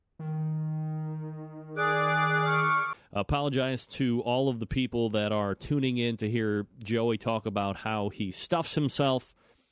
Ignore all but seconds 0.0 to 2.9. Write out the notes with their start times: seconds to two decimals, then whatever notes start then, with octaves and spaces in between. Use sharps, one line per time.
0.19 D#3
1.76 G#4 D5 D6 F#6
2.44 C#6 F6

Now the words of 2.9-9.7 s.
apologize to all of the people that are tuning in to hear Joey talk about how he stuffs himself.